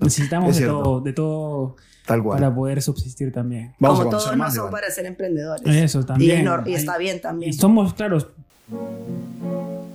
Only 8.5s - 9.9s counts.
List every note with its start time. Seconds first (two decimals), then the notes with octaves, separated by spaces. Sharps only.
8.68 A2 F#3 A#3 C#4
9.03 C2 A#2 F3
9.40 F3 A3 C#4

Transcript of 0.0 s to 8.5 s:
Necesitamos Es de cierto. todo, de todo Tal cual. para poder subsistir también. Vamos Como todos no son para ser emprendedores. Eso y, también. y Hay- está bien también. Y somos, claro,